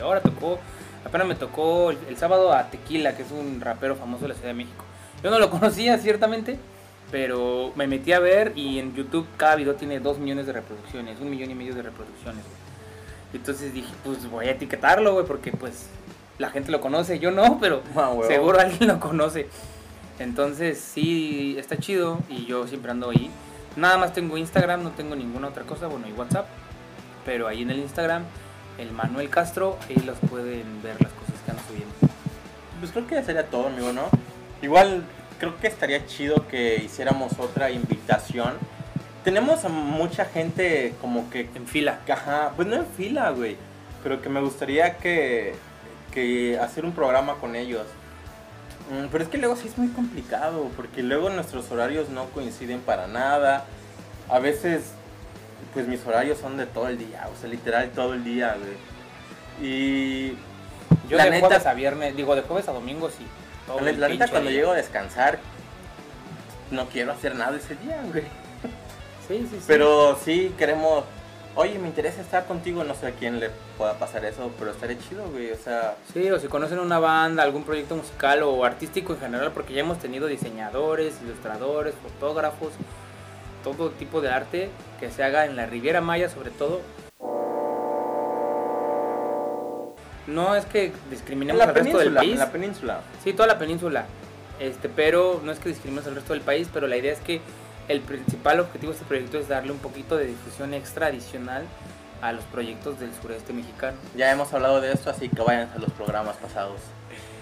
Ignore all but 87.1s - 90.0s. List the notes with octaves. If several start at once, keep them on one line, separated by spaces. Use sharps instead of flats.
G#1 A#2 B3 D4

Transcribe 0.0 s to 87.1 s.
Ahora tocó. Apenas me tocó el, el sábado a Tequila, que es un rapero famoso de la Ciudad de México. Yo no lo conocía, ciertamente. Pero me metí a ver y en YouTube cada video tiene 2 millones de reproducciones. Un millón y medio de reproducciones. Entonces dije, pues voy a etiquetarlo, güey, porque pues la gente lo conoce, yo no, pero Ah, seguro alguien lo conoce. Entonces sí, está chido y yo siempre ando ahí. Nada más tengo Instagram, no tengo ninguna otra cosa, bueno, y WhatsApp. Pero ahí en el Instagram, el Manuel Castro, ahí los pueden ver las cosas que ando subiendo. Pues creo que sería todo, amigo, ¿no? Igual creo que estaría chido que hiciéramos otra invitación. Tenemos a mucha gente como que En fila. Ajá, pues no en fila, güey. Pero que me gustaría que, que hacer un programa con ellos. Mm, Pero es que luego sí es muy complicado, porque luego nuestros horarios no coinciden para nada. A veces, pues mis horarios son de todo el día, o sea, literal todo el día, güey. Y Yo La de neta- jueves a viernes, digo de jueves a domingo sí. todo la, neta cuando día. llego a descansar, no quiero hacer nada ese día, güey. Sí, sí, sí. Pero sí queremos, oye, me interesa estar contigo, no sé a quién le pueda pasar eso, pero estaría chido, güey, o sea... Sí, o si conocen una banda, algún proyecto musical o artístico en general, porque ya hemos tenido diseñadores, ilustradores, fotógrafos, todo tipo de arte que se haga en la Riviera Maya sobre todo.